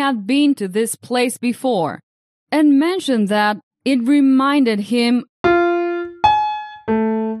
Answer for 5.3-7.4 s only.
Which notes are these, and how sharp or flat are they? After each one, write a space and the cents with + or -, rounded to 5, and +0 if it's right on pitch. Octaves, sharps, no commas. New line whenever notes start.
F4 -15
G#5 +30
A3 +5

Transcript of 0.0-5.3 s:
had been to this place before and mentioned that it reminded him